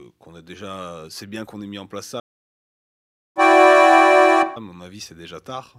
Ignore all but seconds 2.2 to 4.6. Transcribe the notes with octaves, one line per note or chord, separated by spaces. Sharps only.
E4 F#4 D5 G5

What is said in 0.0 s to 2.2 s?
qu'on est déjà. C'est bien qu'on ait mis en place ça.